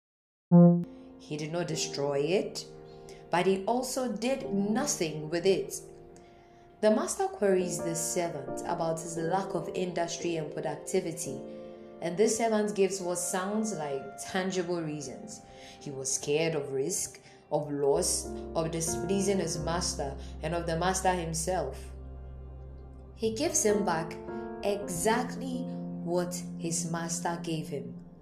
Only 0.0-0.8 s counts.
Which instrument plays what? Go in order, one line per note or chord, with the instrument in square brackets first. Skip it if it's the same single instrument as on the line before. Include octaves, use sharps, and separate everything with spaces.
[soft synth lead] F3